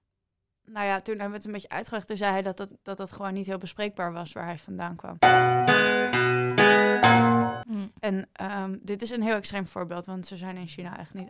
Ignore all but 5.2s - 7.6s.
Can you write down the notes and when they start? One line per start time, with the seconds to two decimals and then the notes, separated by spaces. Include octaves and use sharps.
5.22 B2 F#5
5.67 G#3 B3
6.13 B2
6.58 G#3 B3
7.03 A#2 F#5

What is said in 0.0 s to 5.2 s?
nou ja, toen hebben we het een beetje uitgelegd. Toen zei hij dat dat, dat dat gewoon niet heel bespreekbaar was waar hij vandaan kwam.